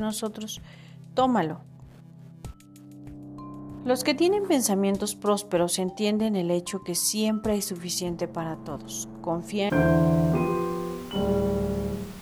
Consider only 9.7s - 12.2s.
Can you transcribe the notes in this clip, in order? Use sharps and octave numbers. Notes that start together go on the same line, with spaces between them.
E2 D3 E4 C5 G6 D7
F3 B3 G4 C6 D#7
D1 G3 F#7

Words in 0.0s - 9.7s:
nosotros, tómalo. Los que tienen pensamientos prósperos entienden el hecho que siempre hay suficiente para todos. Confía